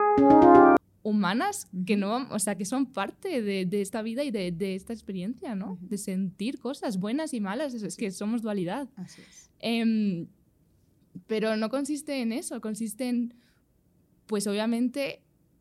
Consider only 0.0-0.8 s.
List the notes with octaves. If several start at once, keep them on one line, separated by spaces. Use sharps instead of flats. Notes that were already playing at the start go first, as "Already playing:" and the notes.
Already playing: G#4
C#4
D#4
F4
G4